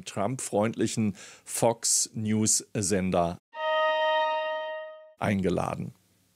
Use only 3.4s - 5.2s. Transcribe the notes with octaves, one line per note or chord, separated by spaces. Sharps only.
D#5 A#5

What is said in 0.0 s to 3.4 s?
Trump-freundlichen Fox News-Sender